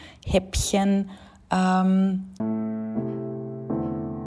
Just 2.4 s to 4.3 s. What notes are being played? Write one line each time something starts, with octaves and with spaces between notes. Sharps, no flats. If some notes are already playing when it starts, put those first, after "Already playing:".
Already playing: A2 A3 E4
C3 A3 E4
E2 D3 A3 C4 E4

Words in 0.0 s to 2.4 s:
Häppchen, ähm,